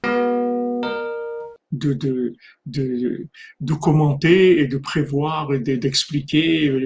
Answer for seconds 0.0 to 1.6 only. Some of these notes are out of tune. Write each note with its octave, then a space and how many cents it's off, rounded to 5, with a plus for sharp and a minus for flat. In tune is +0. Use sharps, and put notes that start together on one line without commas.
G#3 +0 B3 -25 F#4 +0
A#4 +0 D#5 -45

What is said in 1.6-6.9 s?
de, commenter et de prévoir et d'expliquer